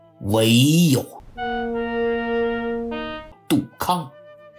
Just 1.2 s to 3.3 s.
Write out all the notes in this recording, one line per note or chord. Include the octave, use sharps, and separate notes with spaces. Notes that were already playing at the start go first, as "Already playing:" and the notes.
A#3 F#5
A#4
D#4